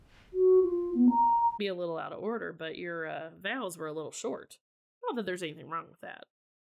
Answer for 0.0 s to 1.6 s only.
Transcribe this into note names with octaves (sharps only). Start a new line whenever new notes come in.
F#4
F4
B3
A#5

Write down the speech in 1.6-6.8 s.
be a little out of order, but your uh, vows were a little short. Not that there's anything wrong with that.